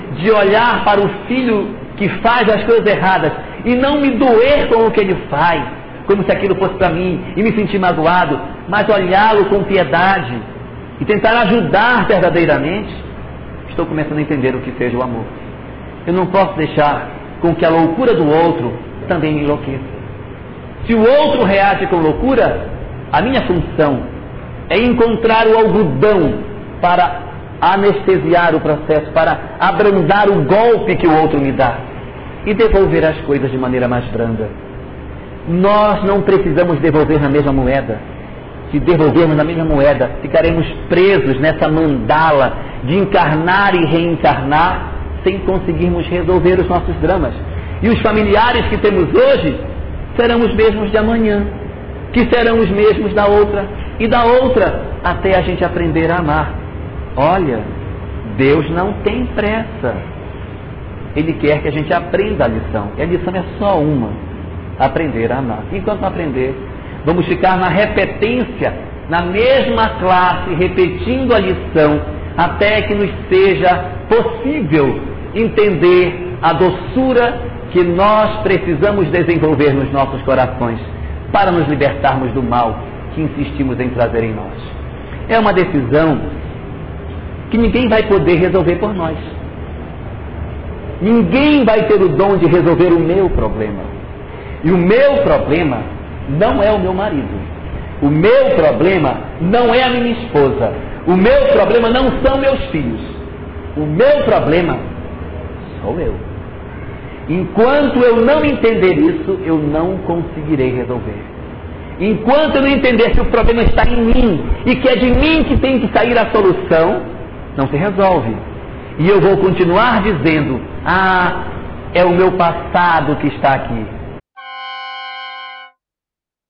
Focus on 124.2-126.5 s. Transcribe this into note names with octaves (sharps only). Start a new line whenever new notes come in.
C4 F#5 G5 C6